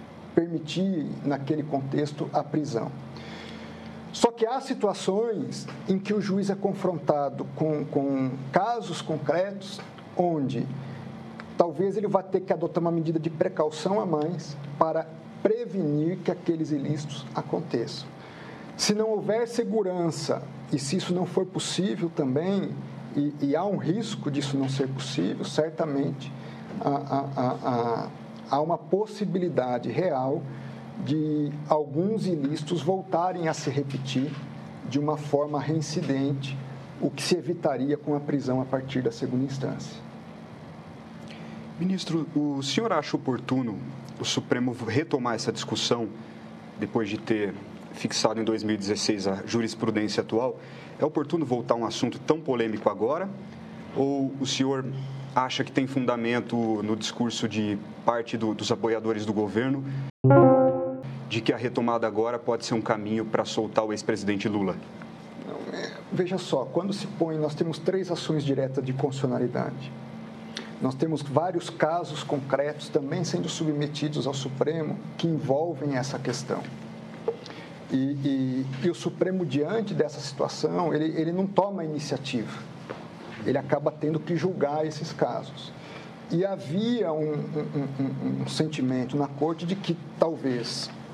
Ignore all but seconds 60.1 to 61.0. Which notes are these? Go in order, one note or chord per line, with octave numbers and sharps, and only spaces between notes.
C3
C#4
F4
C4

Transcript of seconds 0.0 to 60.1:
permitir, naquele contexto, a prisão. Só que há situações em que o juiz é confrontado com, com casos concretos onde talvez ele vá ter que adotar uma medida de precaução a mais para prevenir que aqueles ilícitos aconteçam. Se não houver segurança e se isso não for possível também, e, e há um risco disso não ser possível, certamente há, uma possibilidade real de alguns ilícitos voltarem a se repetir de uma forma reincidente, o que se evitaria com a prisão a partir da segunda instância. Ministro, o senhor acha oportuno o Supremo retomar essa discussão depois de ter fixado em 2016 a jurisprudência atual, é oportuno voltar a um assunto tão polêmico agora? Ou o senhor acha que tem fundamento no discurso de parte do, dos apoiadores do governo